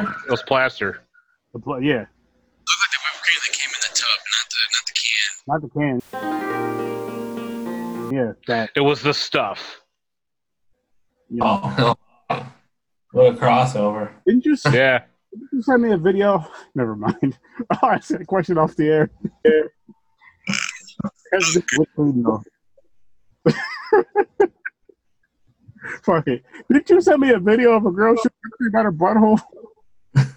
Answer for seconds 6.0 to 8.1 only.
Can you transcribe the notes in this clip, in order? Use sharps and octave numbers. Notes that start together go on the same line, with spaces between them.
C4
D#4
F4
G4
A#2 A#4
A#3
A#3
A#3
F3
A#2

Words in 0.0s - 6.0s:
plaster? Those plaster. The pl- yeah, looked like the whipped cream that came in the tub, not the not the can. not the can.